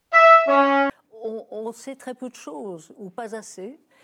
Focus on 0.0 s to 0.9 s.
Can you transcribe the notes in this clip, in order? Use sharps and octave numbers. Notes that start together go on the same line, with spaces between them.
E5
C#4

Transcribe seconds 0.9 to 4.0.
on, on, sait très peu de choses, ou pas assez,